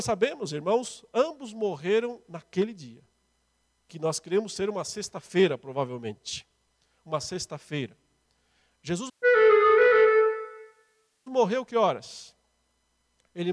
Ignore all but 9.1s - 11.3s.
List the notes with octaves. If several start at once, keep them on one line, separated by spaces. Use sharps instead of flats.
B4
A4
G#4
A4
B4
A4
A4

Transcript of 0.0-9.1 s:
sabemos, irmãos, ambos morreram naquele dia, que nós queremos ser uma sexta-feira, provavelmente. Uma sexta-feira. Jesus